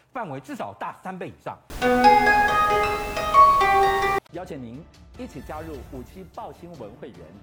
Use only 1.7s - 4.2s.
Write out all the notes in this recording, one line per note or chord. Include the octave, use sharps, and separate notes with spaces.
B3
G#4
G#5
D#5
G#4
E6
D#5
C#6
G4
A#5
G4